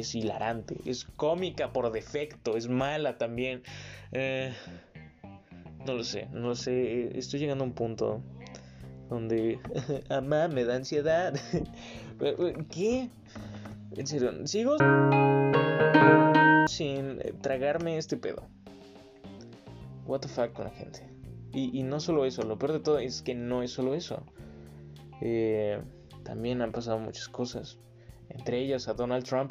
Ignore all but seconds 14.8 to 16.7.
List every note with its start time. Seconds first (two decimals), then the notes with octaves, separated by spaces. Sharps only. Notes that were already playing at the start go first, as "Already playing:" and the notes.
Already playing: C#3 D#4
15.12 G#4
15.53 D#3 C#5
15.80 D#3
15.94 D#4
16.01 C#3
16.07 D#3
16.35 D#4